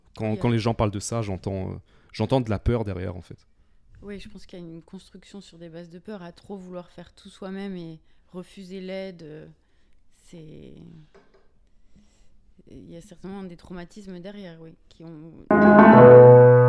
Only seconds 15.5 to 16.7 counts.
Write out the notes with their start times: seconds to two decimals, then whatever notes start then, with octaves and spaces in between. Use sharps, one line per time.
15.51 G#3
15.65 G#3
15.78 A3
15.93 B2 B3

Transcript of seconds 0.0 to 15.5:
Quand, Oui, quand euh. les gens parlent de ça, j'entends euh, j'entends de la peur derrière, en fait. Oui, je pense qu'il y a une construction sur des bases de peur à trop vouloir faire tout soi-même et refuser l'aide. euh, C'est. Il y a certainement des traumatismes derrière, oui, qui ont...